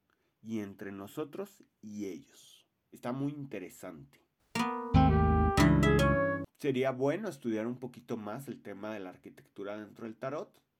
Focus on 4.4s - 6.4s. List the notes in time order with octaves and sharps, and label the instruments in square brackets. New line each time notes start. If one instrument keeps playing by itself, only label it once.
[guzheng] A#3 B3
[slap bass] G#1 D#2 A3 [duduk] C4
[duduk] G4
[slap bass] C#2 [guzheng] G2 E3
[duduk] G#4 [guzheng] E5
[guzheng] C#4 [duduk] C#5